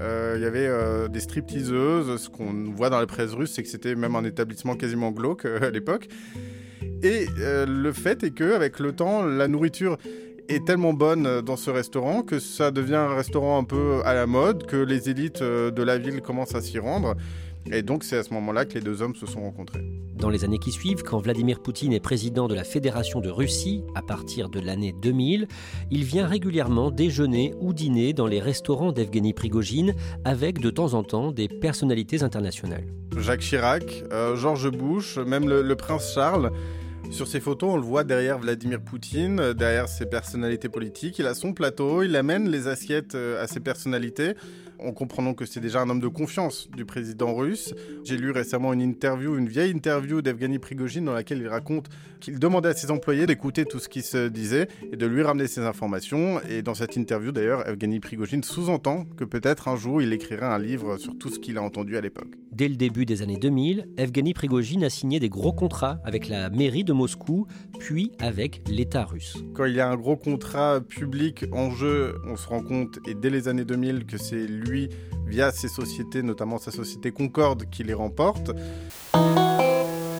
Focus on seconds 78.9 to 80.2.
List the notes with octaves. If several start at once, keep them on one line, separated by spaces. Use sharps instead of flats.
E3 D#4
F#4
C4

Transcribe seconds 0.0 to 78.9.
Euh, il y avait euh, des stripteaseuses, ce qu'on voit dans la presse russe, c'est que c'était même un établissement quasiment glauque euh, à l'époque. Et le fait est que avec le temps, la nourriture est tellement bonne dans ce restaurant que ça devient un restaurant un peu à la mode, que les élites de la ville commencent à s'y rendre. Et donc c'est à ce moment-là que les deux hommes se sont rencontrés. Dans les années qui suivent, quand Vladimir Poutine est président de la Fédération de Russie, à partir de l'année 2000, il vient régulièrement déjeuner ou dîner dans les restaurants d'Evgeny Prigogine avec de temps en temps des personnalités internationales. Jacques Chirac, euh, George Bush, même le, le prince Charles. Sur ces photos, on le voit derrière Vladimir Poutine, derrière ses personnalités politiques. Il a son plateau, il amène les assiettes euh, à ses personnalités. On comprend donc que c'est déjà un homme de confiance du président russe. J'ai lu récemment une interview, une vieille interview d'Evgeny Prigogine dans laquelle il raconte qu'il demandait à ses employés d'écouter tout ce qui se disait et de lui ramener ses informations. Et dans cette interview, d'ailleurs, Evgeny Prigogine sous-entend que peut-être un jour il écrira un livre sur tout ce qu'il a entendu à l'époque. Dès le début des années 2000, Evgeny Prigogine a signé des gros contrats avec la mairie de Moscou, puis avec l'État russe. Quand il y a un gros contrat public en jeu, on se rend compte, et dès les années 2000, que c'est lui, via ses sociétés, notamment sa société Concorde, qui les remporte.